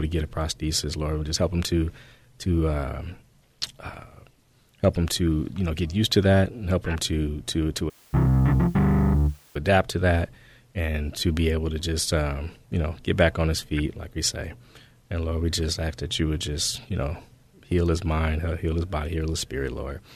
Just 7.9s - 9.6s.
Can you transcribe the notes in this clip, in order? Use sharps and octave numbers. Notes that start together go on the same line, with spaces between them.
C2 C3 E3
D3
F3
D2 D3 G3